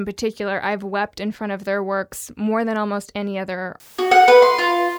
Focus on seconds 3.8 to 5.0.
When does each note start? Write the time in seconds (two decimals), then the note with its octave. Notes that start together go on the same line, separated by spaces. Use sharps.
3.99 F#4
4.11 F#5
4.28 B4
4.42 C6
4.58 F4